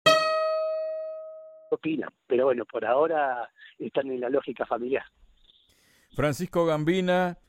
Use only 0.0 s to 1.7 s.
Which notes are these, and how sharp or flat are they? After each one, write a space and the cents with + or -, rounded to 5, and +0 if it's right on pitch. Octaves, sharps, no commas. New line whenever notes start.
D#5 +30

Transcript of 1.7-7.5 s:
opinan. Pero bueno por ahora están en la lógica familiar. Francisco Gambina,